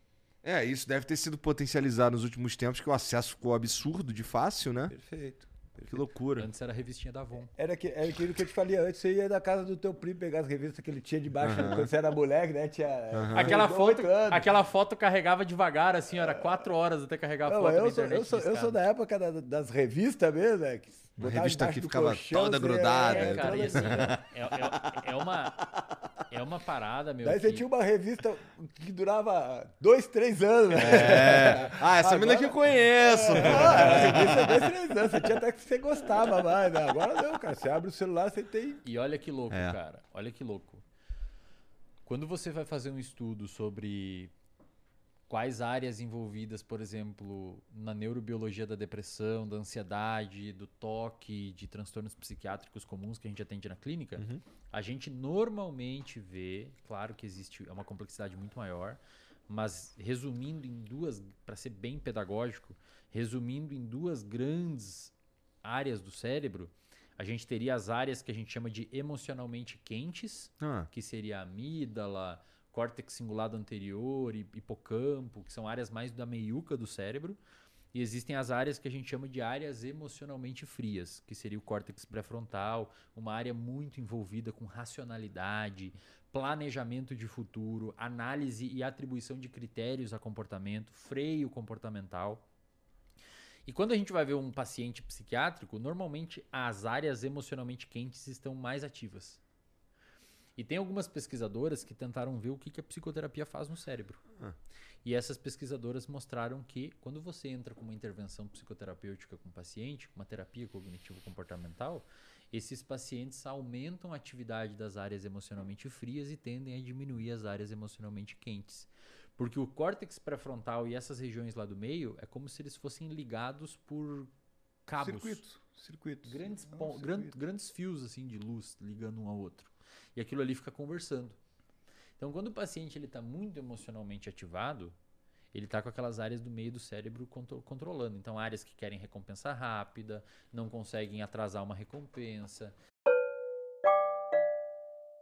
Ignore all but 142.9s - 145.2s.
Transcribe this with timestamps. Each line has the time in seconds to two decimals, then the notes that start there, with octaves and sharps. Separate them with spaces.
143.06 B4 C#5 A5
143.84 D5 F5 G5 D6
144.32 D5 F5